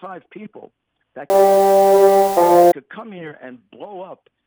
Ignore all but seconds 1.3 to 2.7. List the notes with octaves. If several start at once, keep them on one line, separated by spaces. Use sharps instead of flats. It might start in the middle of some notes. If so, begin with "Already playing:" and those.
Already playing: G3
G3
F3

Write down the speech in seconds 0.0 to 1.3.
five people that